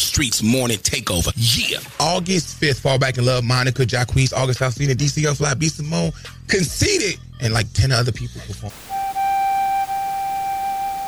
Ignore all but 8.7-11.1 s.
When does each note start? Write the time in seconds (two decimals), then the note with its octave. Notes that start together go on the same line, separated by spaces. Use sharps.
8.90 G5
9.15 G5
9.88 G5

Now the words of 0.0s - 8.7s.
Streetz Morning Takeover. Yeah. August 5th, Fall Back in Love, Monica, Jacquees, August Alcina, DC Fly, B. Simone, Conceited, and like 10 other people perform.